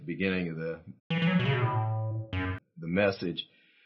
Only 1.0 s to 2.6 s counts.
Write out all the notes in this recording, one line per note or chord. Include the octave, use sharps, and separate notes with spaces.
E3
E3
F#3
B2
C#3
B2
A2
F#2